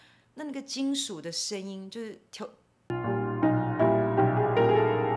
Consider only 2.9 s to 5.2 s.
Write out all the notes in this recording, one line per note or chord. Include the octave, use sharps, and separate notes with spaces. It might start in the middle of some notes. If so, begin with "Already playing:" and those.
Already playing: B1 F4
A#2 G3
B1 D#4
A#2 G3 E4
B1 G4
G#4
A#2 G3 A#4
G#4
A4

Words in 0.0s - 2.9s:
那那个金属的声音，就是头